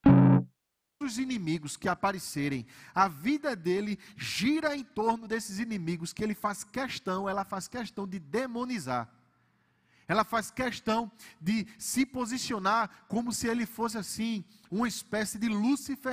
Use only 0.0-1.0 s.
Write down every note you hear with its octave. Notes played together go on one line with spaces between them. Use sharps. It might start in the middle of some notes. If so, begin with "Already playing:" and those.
C3 F#3 C#4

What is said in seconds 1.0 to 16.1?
os inimigos que aparecerem. A vida dele gira em torno desses inimigos que ele faz questão, ela faz questão de demonizar. Ela faz questão de se posicionar como se ele fosse assim, uma espécie de Lúcifer